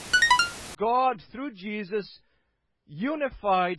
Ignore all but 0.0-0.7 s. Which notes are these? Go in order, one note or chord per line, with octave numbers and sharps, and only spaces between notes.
F#6
A#6
B5
F6